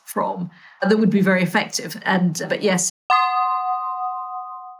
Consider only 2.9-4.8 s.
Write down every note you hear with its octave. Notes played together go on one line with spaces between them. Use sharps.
F#5 C6 D#6